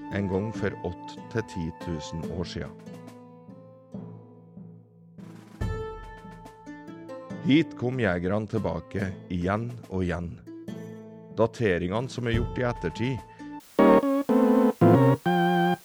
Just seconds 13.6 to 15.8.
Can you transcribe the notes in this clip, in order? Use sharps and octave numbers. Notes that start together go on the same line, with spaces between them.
G3 A#3 C#4 D#4 A#4 C#5
C#4
A3 B3 C4
A2 E3 F3 B3 C4 F4
C3 C#4 A#4
F3 G5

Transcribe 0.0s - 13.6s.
en gang for 8000-10 000 år sia. Hit kom jegerne tilbake igjen og igjen. Dateringene som er gjort i ettertid,